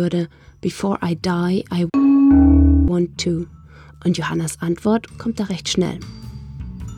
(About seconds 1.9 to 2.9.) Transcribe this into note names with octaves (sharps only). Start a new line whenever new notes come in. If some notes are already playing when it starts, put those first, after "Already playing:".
C#4
D#2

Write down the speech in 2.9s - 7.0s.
want to. Und Johannas Antwort kommt da recht schnell.